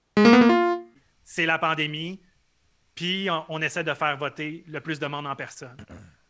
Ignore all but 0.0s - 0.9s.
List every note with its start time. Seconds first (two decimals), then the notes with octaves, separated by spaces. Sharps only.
0.17 G#3
0.25 A#3
0.33 B3
0.41 A#3
0.49 F4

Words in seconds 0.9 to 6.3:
c'est la pandémie, puis on, on essaie de faire voter le plus de monde en personne.